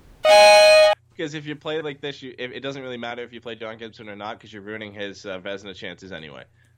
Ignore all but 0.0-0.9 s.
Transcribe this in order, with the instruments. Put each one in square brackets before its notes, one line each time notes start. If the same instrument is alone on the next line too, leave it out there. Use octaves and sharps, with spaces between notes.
[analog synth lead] D#5 [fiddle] F#5 G#5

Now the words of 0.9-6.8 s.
because if you play like this, you, it, it doesn't really matter if you play John Gibson or not because you're ruining his uh, Vezina chances anyway.